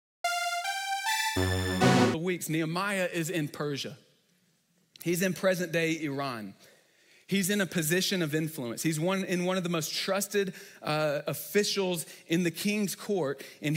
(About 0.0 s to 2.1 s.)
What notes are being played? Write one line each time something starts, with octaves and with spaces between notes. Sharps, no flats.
F5
G5
A5 A6 B6 D7
F#2 A6
A2 C3 F#3 B3 F#4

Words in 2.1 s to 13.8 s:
of weeks, Nehemiah is in Persia. He's in present day Iran. He's in a position of influence. He's one in one of the most trusted uh, officials in the king's court, and